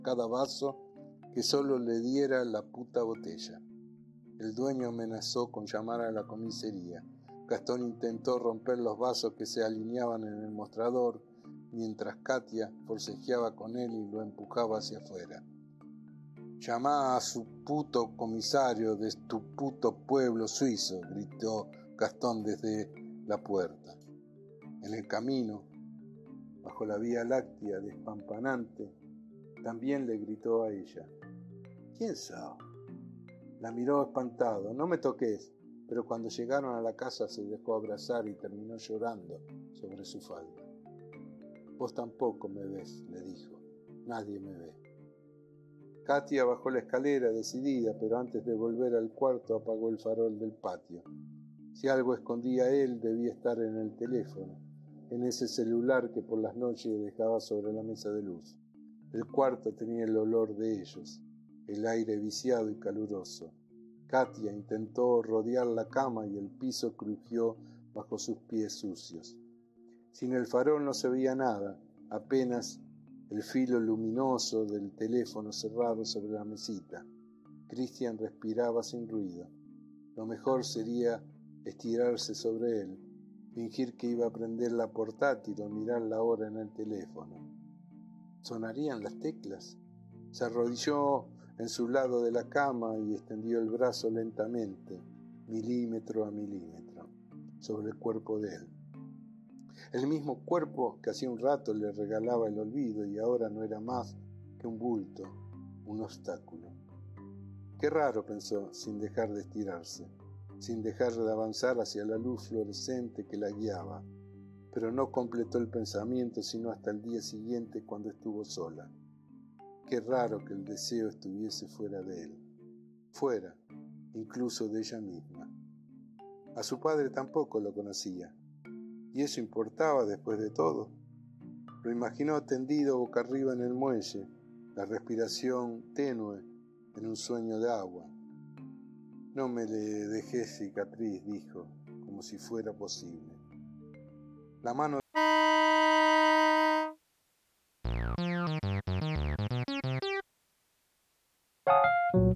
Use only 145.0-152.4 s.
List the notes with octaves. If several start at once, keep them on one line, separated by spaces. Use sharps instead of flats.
D#4 B5
A#1
F3
D#3
G2
F#2
D#3
D2
G#2
B2
C#4
C3
G4
C#5 F5 F#5 G#5 A5 D#6
F5
C2 A#2 F#3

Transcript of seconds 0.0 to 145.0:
cada vaso que solo le diera la puta botella. El dueño amenazó con llamar a la comisaría. Gastón intentó romper los vasos que se alineaban en el mostrador, mientras Katia forcejeaba con él y lo empujaba hacia afuera. Llama a su puto comisario de tu puto pueblo suizo, gritó Gastón desde la puerta. En el camino, bajo la vía láctea despampanante, también le gritó a ella. ¿Quién sabe? La miró espantado. No me toques. Pero cuando llegaron a la casa se dejó abrazar y terminó llorando sobre su falda. Vos tampoco me ves, le dijo. Nadie me ve. Katia bajó la escalera decidida, pero antes de volver al cuarto apagó el farol del patio. Si algo escondía él, debía estar en el teléfono, en ese celular que por las noches dejaba sobre la mesa de luz. El cuarto tenía el olor de ellos, el aire viciado y caluroso. Katia intentó rodear la cama y el piso crujió bajo sus pies sucios. Sin el farol no se veía nada, apenas el filo luminoso del teléfono cerrado sobre la mesita. Christian respiraba sin ruido. Lo mejor sería estirarse sobre él, fingir que iba a prender la portátil o mirar la hora en el teléfono. ¿Sonarían las teclas? Se arrodilló en su lado de la cama y extendió el brazo lentamente, milímetro a milímetro, sobre el cuerpo de él. El mismo cuerpo que hacía un rato le regalaba el olvido y ahora no era más que un bulto, un obstáculo. Qué raro, pensó, sin dejar de estirarse, sin dejar de avanzar hacia la luz fluorescente que la guiaba, pero no completó el pensamiento sino hasta el día siguiente cuando estuvo sola. Qué raro que el deseo estuviese fuera de él, fuera incluso de ella misma. A su padre tampoco lo conocía, y eso importaba después de todo. Lo imaginó tendido boca arriba en el muelle, la respiración tenue en un sueño de agua. No me le dejé cicatriz, dijo, como si fuera posible. La mano